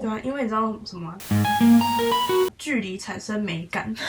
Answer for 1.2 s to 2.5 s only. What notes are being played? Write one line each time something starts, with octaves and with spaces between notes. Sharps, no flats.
G#2
G#5
A#3
A#5
A#4
B5
F#4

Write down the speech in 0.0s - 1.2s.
对啊，因为你知道什么？